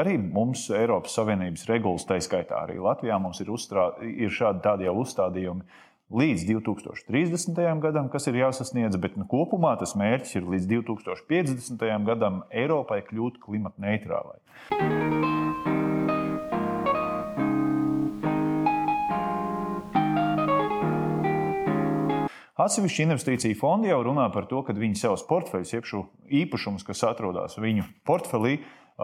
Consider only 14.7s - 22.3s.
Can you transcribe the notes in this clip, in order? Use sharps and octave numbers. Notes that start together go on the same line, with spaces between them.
G#4
D#3 A#3 D#4 G4
G#4
A#4
A#4
C5
D#3 G3 C4 D#4
D#5
G#2 F3 A#3 F4
C#5
D#5
C#3 G#3 D#4
D#3 G#3 C4 D#4
G#5
G#5
G2 F3 G#3 F4
D#3 G#3 D#4 G5
F5
D#5
C#5
G#4
G#4
G2 D#3 A#3 F4
G4
D#3 G#3 C#4 F4
G#4